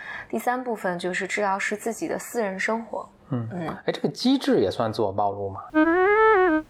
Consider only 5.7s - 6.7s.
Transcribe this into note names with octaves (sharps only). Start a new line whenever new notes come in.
D#4
E4
F#4
G#4
A4
F#4
D#4